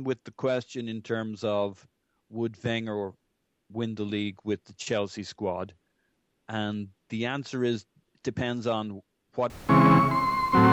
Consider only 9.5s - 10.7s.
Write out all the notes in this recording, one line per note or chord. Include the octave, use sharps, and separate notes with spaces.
C#3 E3 G#3 C4 C#6
C6
A2 F#3 C4 C6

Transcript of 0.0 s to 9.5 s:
with the question in terms of would Wenger win the league with the Chelsea squad, and the answer is depends on what